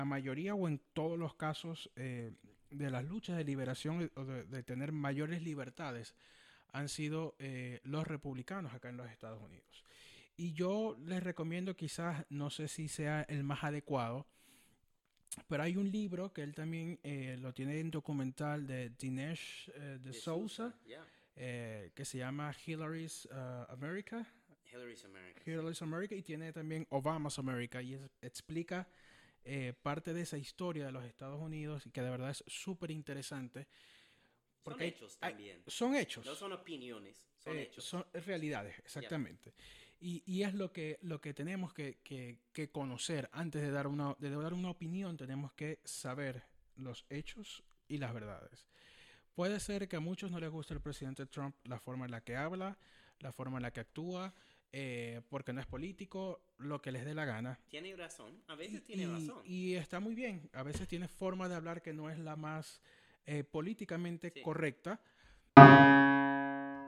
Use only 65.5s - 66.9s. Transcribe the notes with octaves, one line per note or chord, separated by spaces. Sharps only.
C#3